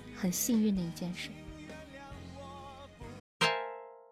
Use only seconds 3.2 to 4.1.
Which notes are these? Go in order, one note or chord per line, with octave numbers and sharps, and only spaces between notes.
A#4 C5 E5 F5 G#5 A5